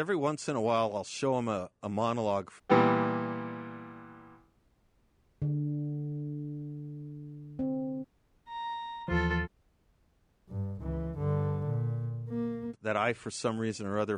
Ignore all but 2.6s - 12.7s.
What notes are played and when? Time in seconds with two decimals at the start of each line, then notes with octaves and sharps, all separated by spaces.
2.69 A#2 E3 G3 B3 G4
5.42 D3
7.59 C4
8.48 A#5
9.08 D#2 E3 F3 F4 A4
10.49 G2
10.81 C#2 E3
11.17 G2 D3
11.65 A#2
12.29 A#3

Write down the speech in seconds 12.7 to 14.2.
that I, for some reason or other,